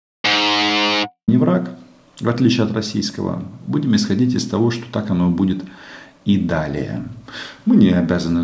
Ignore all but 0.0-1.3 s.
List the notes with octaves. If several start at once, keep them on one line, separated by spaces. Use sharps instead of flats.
G#2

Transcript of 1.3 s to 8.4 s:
не враг, в отличие от российского. Будем исходить из того, что так оно будет и далее. Мы не обязаны